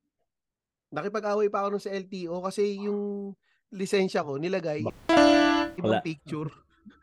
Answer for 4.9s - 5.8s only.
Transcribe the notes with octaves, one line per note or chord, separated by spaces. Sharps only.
D4 E4 F5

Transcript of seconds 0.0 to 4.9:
Nakipag-away pa ako nung sa LTO kasi yung lisensya ko nilagay Bakla.